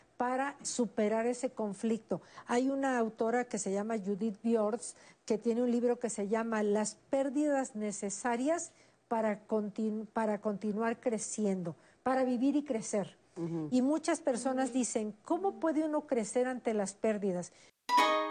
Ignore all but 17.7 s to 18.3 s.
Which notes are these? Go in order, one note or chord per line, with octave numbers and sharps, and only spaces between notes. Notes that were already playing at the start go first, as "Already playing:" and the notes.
B5
D#4 G#4 D#5 C#6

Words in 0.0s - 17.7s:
para superar ese conflicto. Hay una autora que se llama Judith Bjords que tiene un libro que se llama Las pérdidas necesarias para, continu- para continuar creciendo, para vivir y crecer. Y muchas personas dicen, ¿cómo puede uno crecer ante las pérdidas?